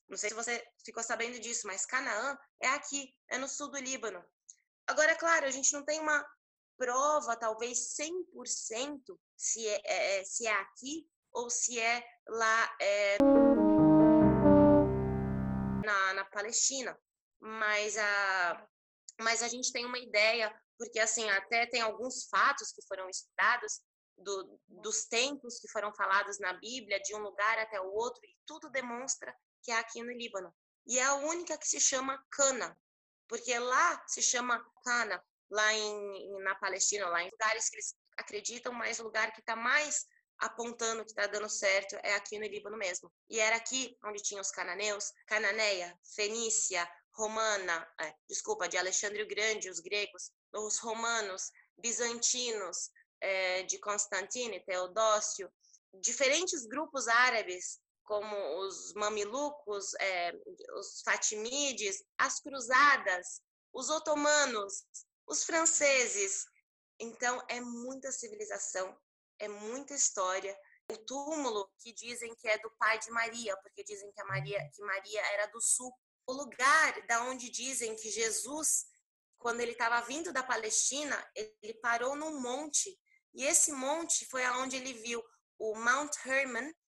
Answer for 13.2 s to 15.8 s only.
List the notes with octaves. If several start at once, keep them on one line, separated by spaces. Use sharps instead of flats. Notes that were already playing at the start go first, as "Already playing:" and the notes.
Already playing: C#4 D#4
A#3
G#3 D#4
D#3
A3
C2
G2 D4
G2